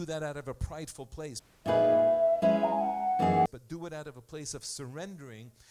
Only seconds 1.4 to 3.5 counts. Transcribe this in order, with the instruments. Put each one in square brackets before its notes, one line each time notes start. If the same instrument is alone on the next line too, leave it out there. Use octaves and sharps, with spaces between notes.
[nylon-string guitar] A#2 A#3 D#4 G#4 B4 [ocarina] E5
[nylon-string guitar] G#3 C#4 E4 B4
[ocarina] A#5
G#5
F#5
[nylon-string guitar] F#2 E3 A#3 D#4 G#4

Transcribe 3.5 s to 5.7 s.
but do it out of a place of surrendering